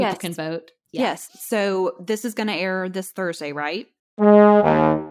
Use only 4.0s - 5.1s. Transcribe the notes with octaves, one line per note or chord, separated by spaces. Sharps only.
G#3
D#2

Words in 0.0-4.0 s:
Yes. can vote? Yes. So this is going to air this Thursday, right?